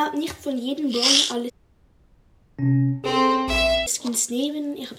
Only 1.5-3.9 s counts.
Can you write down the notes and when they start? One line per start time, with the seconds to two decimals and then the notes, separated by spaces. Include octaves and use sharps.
2.59 C3 C#4
3.04 C4 G#4 A4
3.48 A#1 E5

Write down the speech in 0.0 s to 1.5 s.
halt nicht von jedem Brawler alle